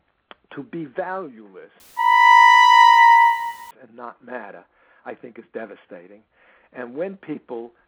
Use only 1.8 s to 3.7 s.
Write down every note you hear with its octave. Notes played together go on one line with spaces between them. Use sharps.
A#5 B5